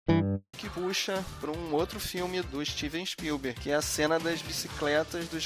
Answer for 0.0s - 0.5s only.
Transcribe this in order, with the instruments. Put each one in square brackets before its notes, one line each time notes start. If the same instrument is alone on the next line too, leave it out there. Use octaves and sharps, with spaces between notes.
[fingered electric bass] G2 E3